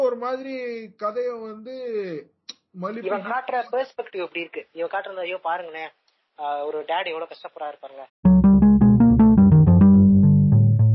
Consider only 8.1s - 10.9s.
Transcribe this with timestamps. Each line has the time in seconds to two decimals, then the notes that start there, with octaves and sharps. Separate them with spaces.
8.25 C#2 F#3
8.44 G3
8.53 C#2
8.62 G#3
8.81 B2 G#3
9.00 A#3
9.10 C#2
9.19 A3
9.38 F#2 G3
9.52 D#3
9.66 F#2 F3
9.81 G3
9.94 G1
10.23 D3
10.52 A2
10.79 A2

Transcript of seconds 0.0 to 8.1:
ஒரு மாதிரி கதைய வந்து இவன் காட்டுற பெர்ஸ்பெக்டிவ் எப்படி இருக்கு? இவன் காட்டுறது ஐயோ பாருங்களேன். ஒரு டேடி எவ்வளவு கஷ்டப்படுறா இருப்பாருங்க